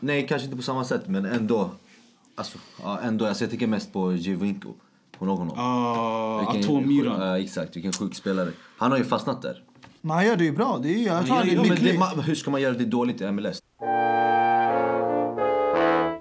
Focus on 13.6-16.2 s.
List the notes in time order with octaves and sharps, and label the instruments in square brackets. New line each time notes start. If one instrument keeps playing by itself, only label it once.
[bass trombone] A#2 [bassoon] D3 [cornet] G5
[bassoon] F2 [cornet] C#4
[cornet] D4
[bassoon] D2 [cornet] G#4
[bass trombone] E2 [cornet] E4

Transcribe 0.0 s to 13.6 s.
Nej, kanske inte på samma sätt, men ändå. Alltså, ändå. Alltså, jag tänker mest på Giovinco. Kommer du ihåg honom? Ah, atommyran. Ja, exakt, vilken sjuk spelare. Han har ju fastnat där. Men han gör det ju bra. Det är, jag tror han är men lycklig. det, ma- hur ska man göra det dåligt i MLS?